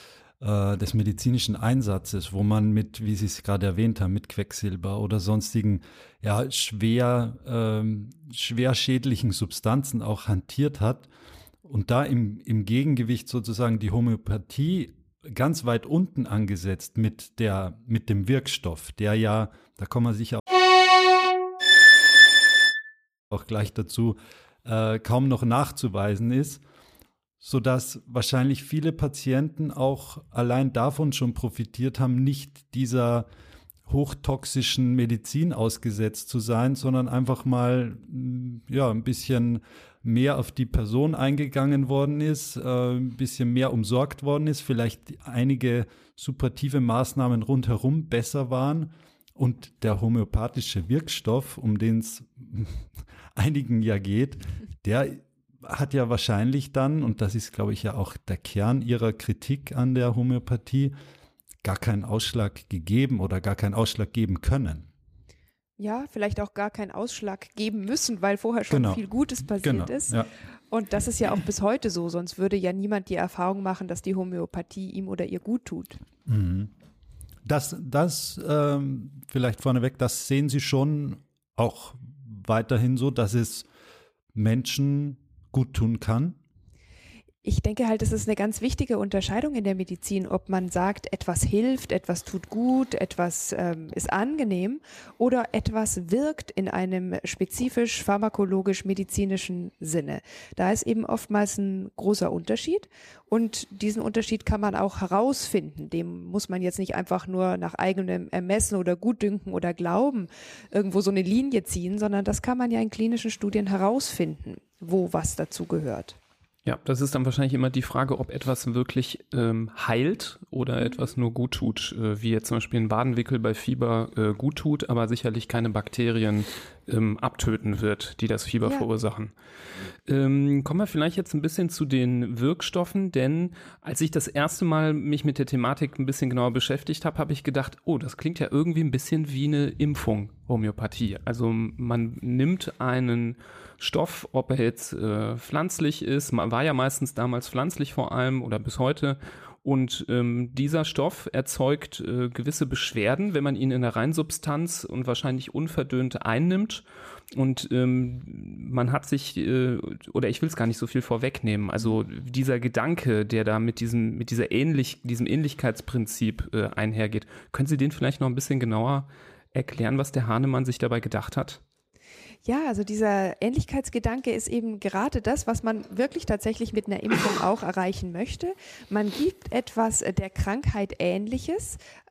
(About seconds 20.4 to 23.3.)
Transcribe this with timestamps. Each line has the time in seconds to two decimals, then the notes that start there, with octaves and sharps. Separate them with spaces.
20.51 F#4
21.65 A6